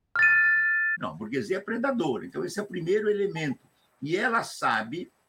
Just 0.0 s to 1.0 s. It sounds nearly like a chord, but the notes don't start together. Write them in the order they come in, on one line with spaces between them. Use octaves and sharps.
F6 A6 D#7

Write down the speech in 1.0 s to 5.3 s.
Não, a burguesia é predadora. Então esse é o primeiro elemento. E ela sabe